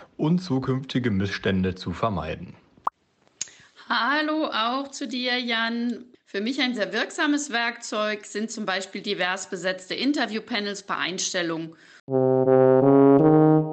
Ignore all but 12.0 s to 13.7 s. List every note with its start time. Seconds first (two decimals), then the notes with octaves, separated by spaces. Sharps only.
12.10 C3
12.46 C3
12.82 C#3
13.19 D#3